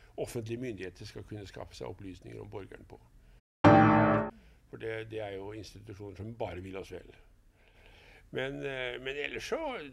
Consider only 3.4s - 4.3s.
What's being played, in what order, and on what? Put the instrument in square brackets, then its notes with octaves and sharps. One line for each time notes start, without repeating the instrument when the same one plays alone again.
[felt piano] A#1 A2 D#3 D5 G5